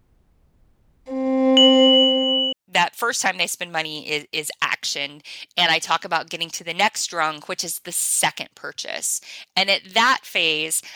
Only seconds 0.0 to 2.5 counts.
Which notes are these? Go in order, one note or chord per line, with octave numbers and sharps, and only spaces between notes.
C4
F#7